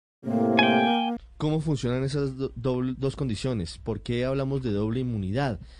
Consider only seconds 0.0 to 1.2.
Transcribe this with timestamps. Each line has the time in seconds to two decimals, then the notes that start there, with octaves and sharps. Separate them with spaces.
0.25 A2 C3 A#3
0.59 G5 G#5